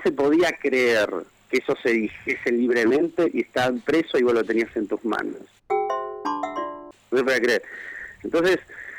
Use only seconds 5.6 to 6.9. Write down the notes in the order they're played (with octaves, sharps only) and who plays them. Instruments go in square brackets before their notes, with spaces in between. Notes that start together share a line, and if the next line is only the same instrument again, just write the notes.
[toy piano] F#4 G#4 G5 E6
C5 E5 C6
D4 A5 B5 C6 D6
E5 F#5 E6
F4 D5 C6